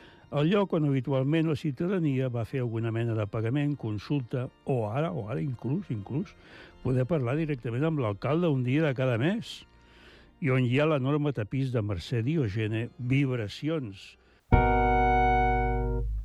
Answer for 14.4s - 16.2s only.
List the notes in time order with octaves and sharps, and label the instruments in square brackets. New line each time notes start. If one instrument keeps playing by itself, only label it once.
[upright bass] G#1 [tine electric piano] B2 A#4 [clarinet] F#5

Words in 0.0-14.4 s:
el lloc on habitualment la ciutadania va fer alguna mena de pagament, consulta, o ara, o ara inclús, inclús, poder parlar directament amb l'alcalde un dia de cada mes, i on hi ha l'enorme tapís de Mercè Diogene, Vibracions,